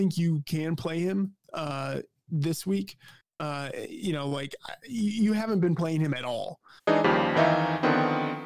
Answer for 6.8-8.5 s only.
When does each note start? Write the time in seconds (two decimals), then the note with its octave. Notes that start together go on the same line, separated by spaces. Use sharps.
6.87 E3 G#3 D4 D#4 G#4
7.04 D#2 C#3 F3 G3 G4
7.35 F2 D#3 E3 D#4 E5 F5
7.83 D3 D#3 F3 B3 C4